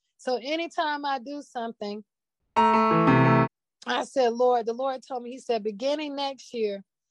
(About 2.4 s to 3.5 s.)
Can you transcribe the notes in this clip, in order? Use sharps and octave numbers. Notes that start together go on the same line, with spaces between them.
A3 A#5
A3
E3
C3
A3